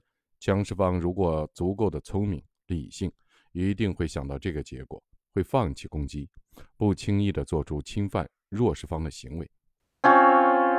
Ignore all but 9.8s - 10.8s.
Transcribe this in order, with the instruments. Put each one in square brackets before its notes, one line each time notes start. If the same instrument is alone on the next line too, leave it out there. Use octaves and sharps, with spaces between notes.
[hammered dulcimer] C4 C#4 F4 C#5